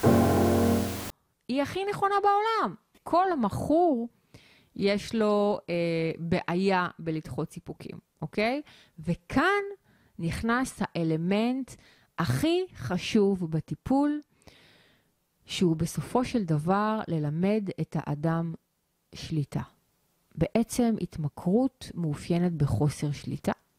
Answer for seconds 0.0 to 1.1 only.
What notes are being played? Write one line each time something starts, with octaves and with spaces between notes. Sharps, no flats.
F#1 A#2 G3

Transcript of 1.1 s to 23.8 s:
היא הכי נכונה בעולם. כל מכור יש לו אה, בעיה בלדחות סיפוקים, אוקיי? וכאן נכנס האלמנט הכי חשוב בטיפול, שהוא בסופו של דבר ללמד את האדם שליטה. בעצם התמכרות מאופיינת בחוסר שליטה.